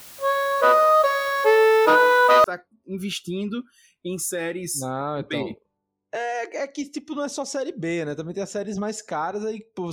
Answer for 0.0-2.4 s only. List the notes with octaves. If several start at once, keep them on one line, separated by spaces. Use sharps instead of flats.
C#5
B4 D#5
C#5
A4
D#4 B4
B4 D#5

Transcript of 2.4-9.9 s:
tá investindo em séries não, então, B. É, é que, tipo, não é só série B, né? Também tem as séries mais caras, aí, pô,